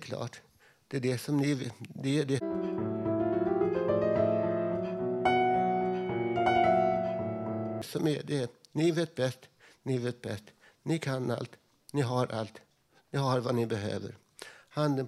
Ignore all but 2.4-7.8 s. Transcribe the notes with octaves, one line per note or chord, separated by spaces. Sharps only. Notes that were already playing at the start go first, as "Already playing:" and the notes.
Already playing: G3 E4
F#3
A2
A2 E4
F4
F#3 F#4
G4
F3 G#4
C5
A2 D5
D#5
A2 E5
F3
F#3
B2
B2 F#5
F#3
F#3
A#2
A#2 F5
F#5
F5
F#3 E5
F#3
A2
A2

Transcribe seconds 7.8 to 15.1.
som är det. Ni vet bäst, ni vet bäst. Ni kan allt, ni har allt, ni har vad ni behöver handen